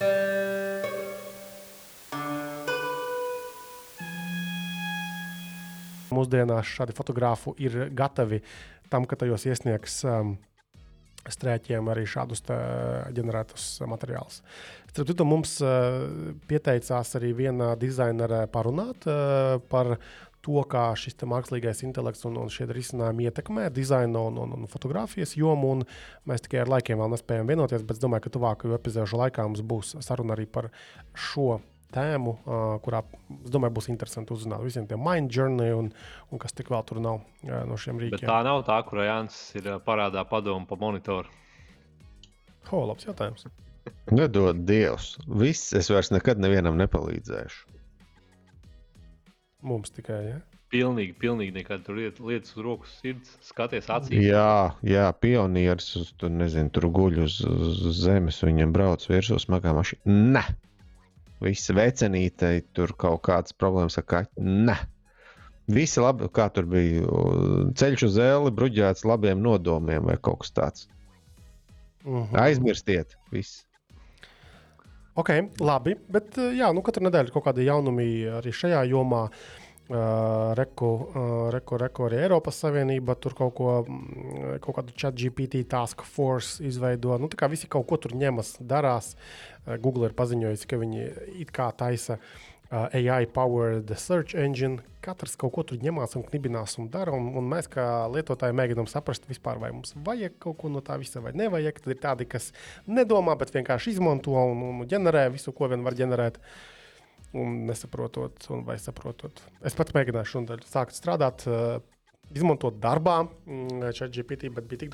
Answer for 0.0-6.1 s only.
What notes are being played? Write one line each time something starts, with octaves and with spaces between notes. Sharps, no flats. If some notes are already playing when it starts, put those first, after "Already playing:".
G3
C#5
D3
B4
F3 G#5